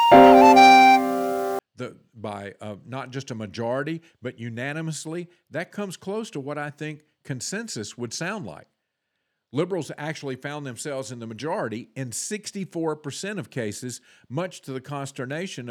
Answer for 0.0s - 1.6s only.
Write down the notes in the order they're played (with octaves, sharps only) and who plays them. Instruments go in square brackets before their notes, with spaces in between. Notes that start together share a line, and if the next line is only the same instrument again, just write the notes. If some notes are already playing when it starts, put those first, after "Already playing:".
Already playing: [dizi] A#5
[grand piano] C4 G4 D5 F5
[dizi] G5
A5
G5